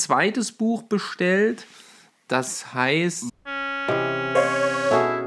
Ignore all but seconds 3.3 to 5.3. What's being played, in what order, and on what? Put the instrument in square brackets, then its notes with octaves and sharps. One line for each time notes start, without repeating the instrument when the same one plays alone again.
[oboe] C#4
[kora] C3 E3 [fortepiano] D#5
[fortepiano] C5 D#5 F5 [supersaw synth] C#5
[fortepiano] B2 A4 E5 [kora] C#4 F#4 G#4 [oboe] E4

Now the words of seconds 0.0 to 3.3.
zweites Buch bestellt. Das heißt.